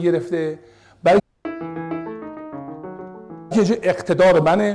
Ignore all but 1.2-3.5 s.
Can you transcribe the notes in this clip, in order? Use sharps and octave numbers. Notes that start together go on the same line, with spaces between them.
E4
E3
E3
E4
A3
D#4
D#4
C#3
D#3
F#3
F#3
A3
E3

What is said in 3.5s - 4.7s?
که اقتدار منه.